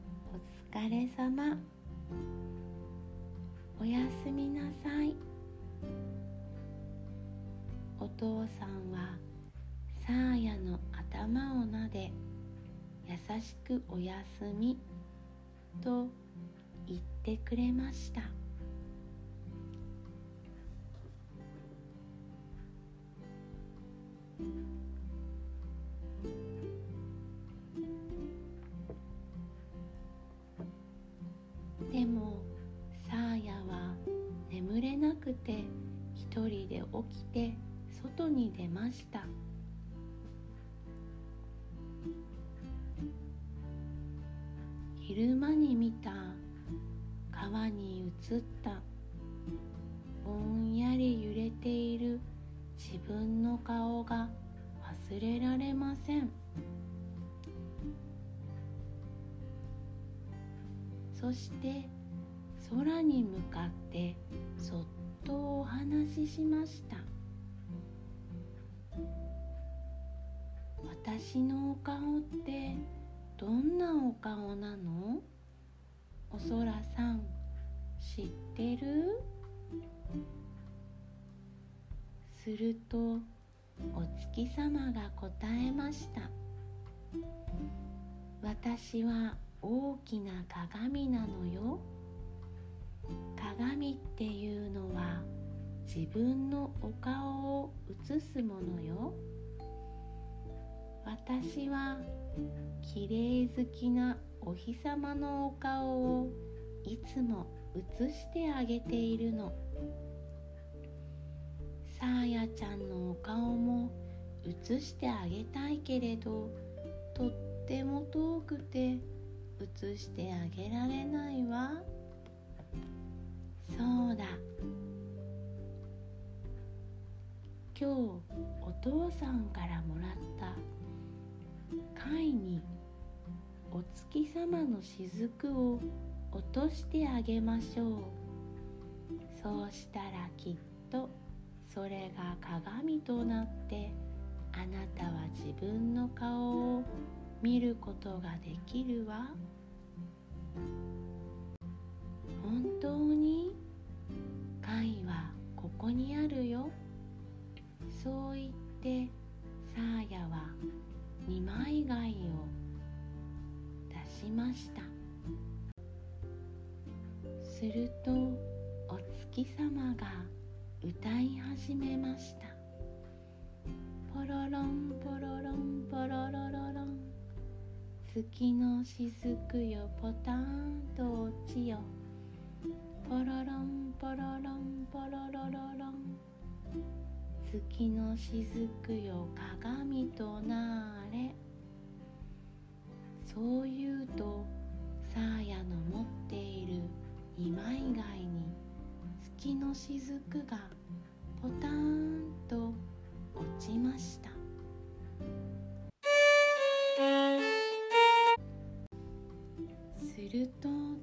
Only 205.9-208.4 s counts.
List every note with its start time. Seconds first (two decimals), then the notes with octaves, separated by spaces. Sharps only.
206.04 D5
206.58 C#5
206.98 C#4
207.39 A4
207.91 A#4